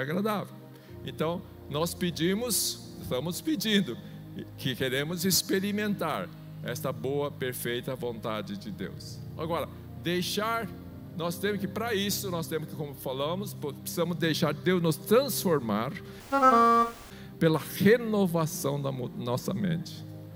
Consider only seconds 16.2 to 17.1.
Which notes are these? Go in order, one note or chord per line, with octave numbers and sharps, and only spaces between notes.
C#4
C4
A#3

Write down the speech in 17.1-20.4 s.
pela renovação da nossa mente,